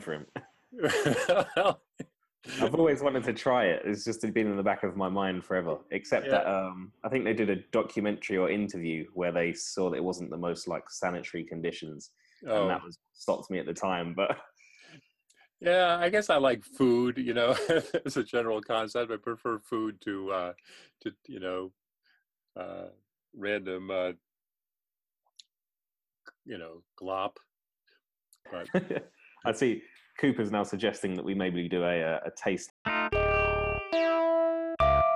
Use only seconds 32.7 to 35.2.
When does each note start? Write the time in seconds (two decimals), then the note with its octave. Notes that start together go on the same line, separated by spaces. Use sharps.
32.86 A3 D#4 F4
33.12 D1 G4 G#4 D#5
33.93 E4 E5
34.80 C#2 E5 F5 D6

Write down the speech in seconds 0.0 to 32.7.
for him? well, I've always wanted to try it. It's just been in the back of my mind forever. Except yeah. that um, I think they did a documentary or interview where they saw that it wasn't the most like sanitary conditions, oh. and that was stopped me at the time. But yeah, I guess I like food. You know, as a general concept, I prefer food to uh, to you know uh, random uh, you know glop. But I see Cooper's now suggesting that we maybe do a, a taste